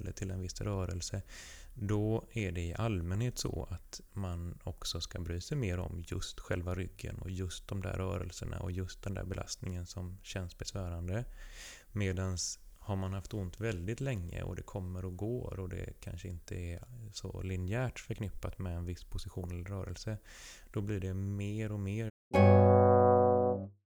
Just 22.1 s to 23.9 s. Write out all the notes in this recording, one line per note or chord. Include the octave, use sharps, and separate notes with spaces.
G2 B2 C#5 G#5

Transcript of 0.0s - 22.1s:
eller till en viss rörelse, då är det i allmänhet så att man också ska bry sig mer om just själva ryggen och just de där rörelserna och just den där belastningen som känns besvärande. Medans har man haft ont väldigt länge och det kommer och går och det kanske inte är så linjärt förknippat med en viss position eller rörelse, då blir det mer och mer